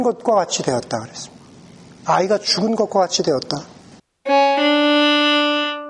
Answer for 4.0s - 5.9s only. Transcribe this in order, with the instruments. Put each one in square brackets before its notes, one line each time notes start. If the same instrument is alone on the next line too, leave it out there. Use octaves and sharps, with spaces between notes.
[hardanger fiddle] C#4
D4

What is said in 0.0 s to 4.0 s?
것과 같이 되었다 그랬습니다. 아이가 죽은 것과 같이 되었다.